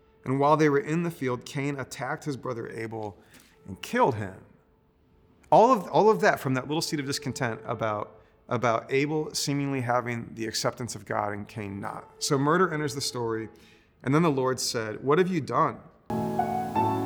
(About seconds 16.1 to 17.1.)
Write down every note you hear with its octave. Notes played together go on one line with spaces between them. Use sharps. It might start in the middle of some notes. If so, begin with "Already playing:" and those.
Already playing: E2 B2 A3 G#5
F#5
A2 F#3 C#4 E4 A5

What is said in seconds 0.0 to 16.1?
And while they were in the field, Cain attacked his brother Abel and killed him. All of, all of that from that little seed of discontent about, about Abel seemingly having the acceptance of God and Cain not. So murder enters the story. And then the Lord said, What have you done?